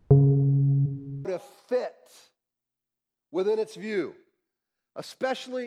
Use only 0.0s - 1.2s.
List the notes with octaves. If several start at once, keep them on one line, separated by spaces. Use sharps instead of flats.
C#3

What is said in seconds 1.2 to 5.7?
to fit within its view, especially